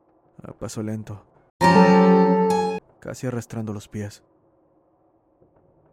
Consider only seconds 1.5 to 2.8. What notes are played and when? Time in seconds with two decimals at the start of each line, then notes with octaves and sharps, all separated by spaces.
1.61 F3 C#4 G4 A#5
1.75 F#3 A4
2.50 G#5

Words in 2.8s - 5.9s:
casi arrastrando los pies.